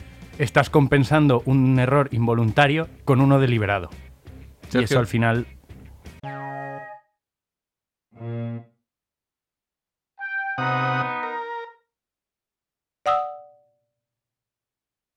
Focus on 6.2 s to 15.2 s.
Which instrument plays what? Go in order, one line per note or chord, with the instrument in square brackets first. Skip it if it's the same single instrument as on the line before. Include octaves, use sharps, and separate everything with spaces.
[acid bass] C#3 [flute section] D#5 G#5
[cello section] A#2
[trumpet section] G5
[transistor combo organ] C3 F#5 D#6 [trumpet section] B3 D#4
[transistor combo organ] A#4
[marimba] D5 F#5 D#6 E6